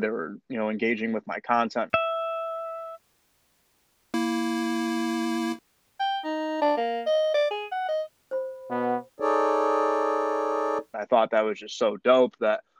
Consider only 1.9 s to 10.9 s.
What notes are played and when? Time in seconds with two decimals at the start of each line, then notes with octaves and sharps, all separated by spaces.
1.94 E5
4.14 A#3 E4
6.00 G5
6.24 D#4
6.62 D4
6.77 A#3
7.07 D#5
7.34 D5
7.51 G#4
7.72 F#5
7.88 D#5
8.31 C5 B5
8.70 B2 B3
9.20 D#4 G#4 A4 C#5 D5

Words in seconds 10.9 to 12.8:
And I thought that was just so dope that,